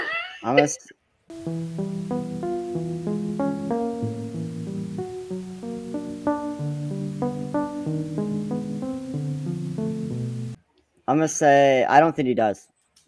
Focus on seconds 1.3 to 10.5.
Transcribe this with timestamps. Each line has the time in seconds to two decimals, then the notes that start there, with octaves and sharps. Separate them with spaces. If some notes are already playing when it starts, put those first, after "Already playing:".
Already playing: E4
1.47 E3
1.78 G3
2.11 B3
2.43 F4
2.75 E3
3.07 G#3
3.40 C#4
3.71 A#3
4.02 A2
4.35 E3
4.67 G3
4.98 F#4
5.31 F#3
5.63 A#3
5.94 D4
6.27 D4
6.59 D3
6.91 G3
7.22 B3
7.54 D4
7.86 D#3
8.18 G#3
8.51 B3
8.82 C4
9.14 D3
9.46 F3
9.78 A3
10.11 B2